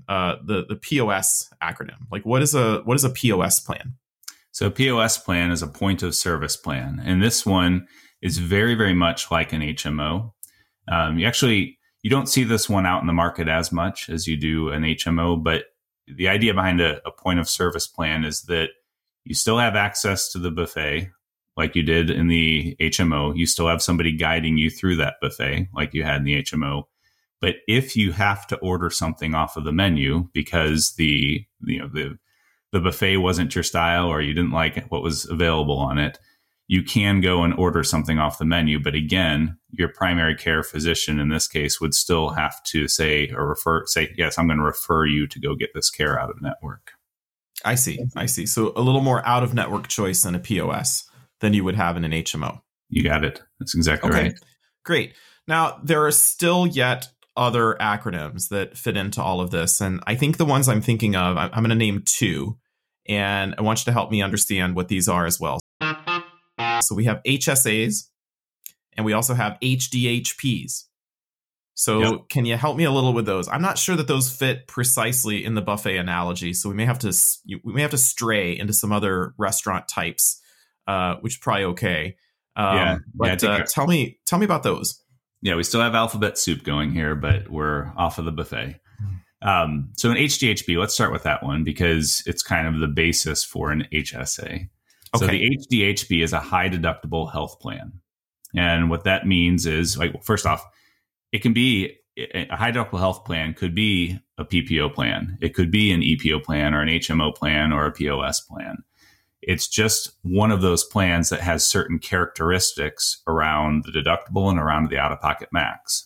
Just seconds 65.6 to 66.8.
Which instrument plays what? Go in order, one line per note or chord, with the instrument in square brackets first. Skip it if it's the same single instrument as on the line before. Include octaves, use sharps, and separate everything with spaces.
[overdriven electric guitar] D#3
F3
A#2